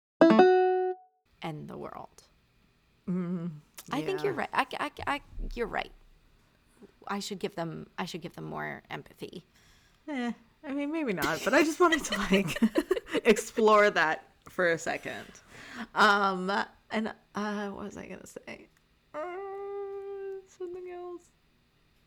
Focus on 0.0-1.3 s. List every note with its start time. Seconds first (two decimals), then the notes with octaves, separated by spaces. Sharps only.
0.21 E4
0.30 A3
0.39 F#4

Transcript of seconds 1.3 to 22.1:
end the world. I think you're right. I, I, I, you're right. I should give them I should give them more empathy. Eh, I mean, maybe not, but I just wanted to like explore that for a second. Um, and uh, what was I gonna say? Uh, something else.